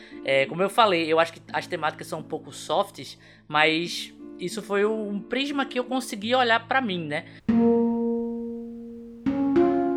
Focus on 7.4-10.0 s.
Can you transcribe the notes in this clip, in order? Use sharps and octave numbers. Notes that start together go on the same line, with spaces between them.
A#3
C#4
F4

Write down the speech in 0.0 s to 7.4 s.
É, como eu falei, eu acho que as temáticas são um pouco softs, mas isso foi um prisma que eu consegui olhar pra mim, né?